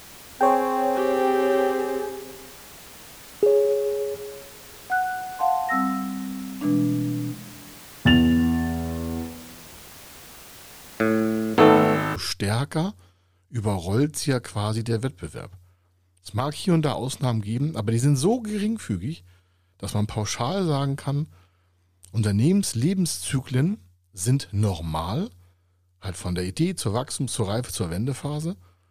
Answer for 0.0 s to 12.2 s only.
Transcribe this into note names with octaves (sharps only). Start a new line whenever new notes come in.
C4 G#4 C5 C#5 G5
G4
G#4 C#5
F#5 F#6
F5 F#5 A5 C6
G3 C4 E6 A#6
B2 E3 G#3 D4
E2 A6 F7
A2
G#1 A3 B3 A4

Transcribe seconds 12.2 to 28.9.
stärker überrollt sie ja quasi der Wettbewerb. Es mag hier und da Ausnahmen geben, aber die sind so geringfügig, dass man pauschal sagen kann, Unternehmenslebenszyklen sind normal, halt von der Idee zur Wachstum, zur Reife, zur Wendephase.